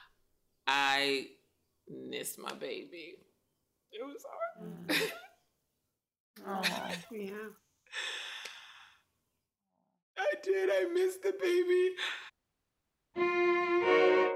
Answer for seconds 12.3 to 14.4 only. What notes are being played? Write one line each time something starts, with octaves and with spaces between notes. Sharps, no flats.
F4
D#4 F#4 A#4 C5 C#5